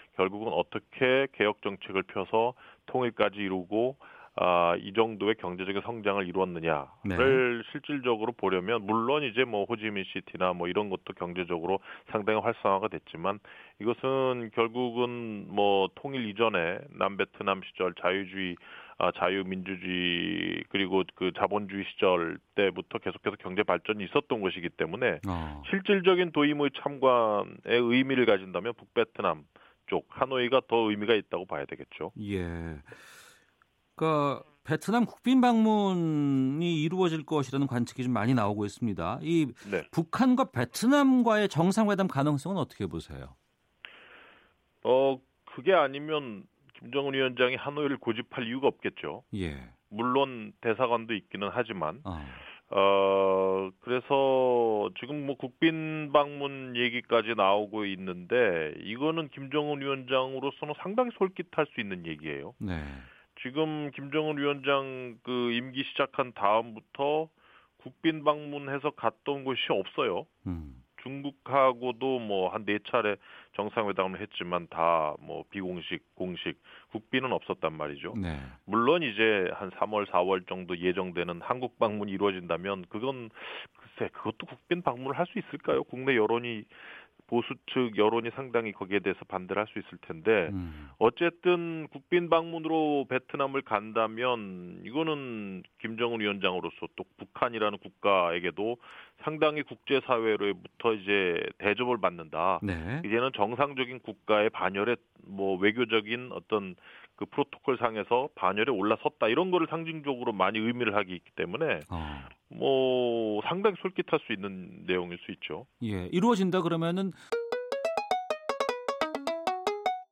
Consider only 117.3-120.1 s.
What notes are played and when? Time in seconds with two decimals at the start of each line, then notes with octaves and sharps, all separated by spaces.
117.32 A#4
117.52 B4
117.72 C#5
117.85 E5
117.97 G#5
118.11 F#5
118.30 D#5
118.49 C#5
118.60 C#5
118.69 B4
118.88 C#5
119.01 D#4
119.15 C#4
119.27 E4
119.47 F#4
119.67 G#4
119.86 F#5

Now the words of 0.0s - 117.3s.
결국은 어떻게 개혁 정책을 펴서 통일까지 이루고 아, 이 정도의 경제적인 성장을 이루었느냐를 네. 실질적으로 보려면 물론 이제 뭐 호지민 시티나 뭐 이런 것도 경제적으로 상당히 활성화가 됐지만 이것은 결국은 뭐 통일 이전에 남베트남 시절 자유주의 아, 자유민주주의 그리고 그 자본주의 시절 때부터 계속해서 경제 발전이 있었던 것이기 때문에 어. 실질적인 도임의 참관의 의미를 가진다면 북베트남 쪽 하노이가 더 의미가 있다고 봐야 되겠죠. 예. 그러니까 베트남 국빈 방문이 이루어질 것이라는 관측이 좀 많이 나오고 있습니다. 이 네. 북한과 베트남과의 정상회담 가능성은 어떻게 보세요? 어 그게 아니면 김정은 위원장이 하노이를 고집할 이유가 없겠죠. 예. 물론 대사관도 있기는 하지만 어. 어, 그래서 지금 뭐 국빈 방문 얘기까지 나오고 있는데 이거는 김정은 위원장으로서는 상당히 솔깃할 수 있는 얘기예요. 네. 지금 김정은 위원장 그 임기 시작한 다음부터 국빈 방문해서 갔던 곳이 없어요. 음. 중국하고도 뭐 한 네 차례 정상회담을 했지만 다 뭐 비공식, 공식, 국빈은 없었단 말이죠. 네. 물론 이제 한 3월, 4월 정도 예정되는 한국 방문이 이루어진다면 그건 글쎄 그것도 국빈 방문을 할 수 있을까요? 국내 여론이 보수 측 여론이 상당히 거기에 대해서 반대를 할 수 있을 텐데 음. 어쨌든 국빈 방문으로 베트남을 간다면 이거는 김정은 위원장으로서 또 북한이라는 국가에게도 상당히 국제 사회로부터 이제 대접을 받는다. 네. 이제는 정상적인 국가의 반열에 뭐 외교적인 어떤 그 프로토콜 상에서 반열에 올라섰다 이런 거를 상징적으로 많이 의미를 하기 있기 때문에 어. 뭐 상당히 솔깃할 수 있는 내용일 수 있죠. 예, 이루어진다 그러면은